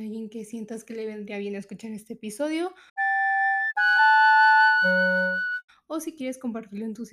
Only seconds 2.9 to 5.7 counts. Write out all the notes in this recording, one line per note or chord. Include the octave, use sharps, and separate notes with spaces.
G5 A6
G#5 F#6
A5
F#3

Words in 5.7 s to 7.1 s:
o si quieres compartirlo en tus